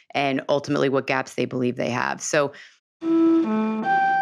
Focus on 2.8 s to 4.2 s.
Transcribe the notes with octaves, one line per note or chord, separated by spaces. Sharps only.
E4
A3
G5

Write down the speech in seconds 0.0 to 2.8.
and ultimately what gaps they believe they have so